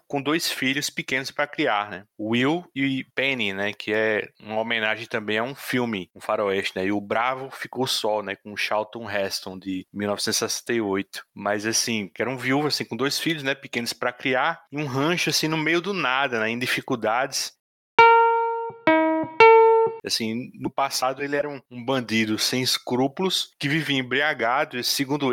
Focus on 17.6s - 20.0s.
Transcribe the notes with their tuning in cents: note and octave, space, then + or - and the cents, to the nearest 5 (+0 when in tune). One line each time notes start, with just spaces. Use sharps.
A#4 -25
D#4 +40
A4 +40